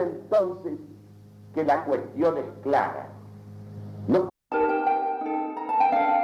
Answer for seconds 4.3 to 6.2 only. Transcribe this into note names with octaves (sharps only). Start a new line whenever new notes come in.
D#4 G4 A#4 A5
G5
G5
D#4 A4
A#5
A5
G5
D4 A4 F5